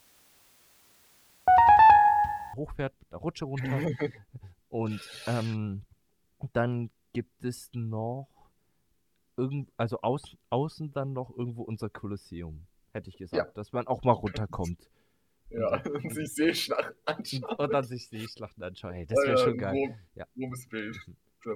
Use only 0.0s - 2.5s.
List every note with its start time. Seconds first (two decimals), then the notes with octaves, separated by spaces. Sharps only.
1.48 F#5
1.58 A#5
1.69 G#5
1.79 A5
1.90 G#5